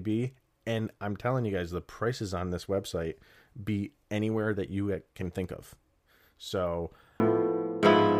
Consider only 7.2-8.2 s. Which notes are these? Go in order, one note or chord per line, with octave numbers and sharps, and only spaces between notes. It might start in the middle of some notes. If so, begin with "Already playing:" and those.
Already playing: A2 F3 B3
G#2 F3 B3 E4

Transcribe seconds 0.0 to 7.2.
be. And I'm telling you guys, the prices on this website be anywhere that you can think of. So